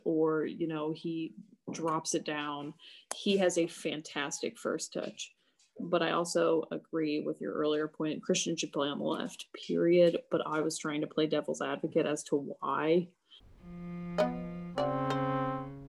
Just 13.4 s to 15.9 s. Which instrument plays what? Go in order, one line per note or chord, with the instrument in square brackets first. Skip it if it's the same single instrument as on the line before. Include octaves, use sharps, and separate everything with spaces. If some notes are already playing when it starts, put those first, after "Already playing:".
[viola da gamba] F3
[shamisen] B3 D#5
[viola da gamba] C#3 [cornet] C4 [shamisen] F#4 D5
[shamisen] C5